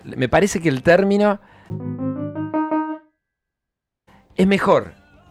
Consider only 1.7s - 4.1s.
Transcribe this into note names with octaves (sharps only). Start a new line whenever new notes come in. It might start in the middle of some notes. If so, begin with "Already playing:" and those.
Already playing: G#2 D#3 F#3
B3
C4
D4
D#4
D#4
D#4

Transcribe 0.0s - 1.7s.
Me parece que el término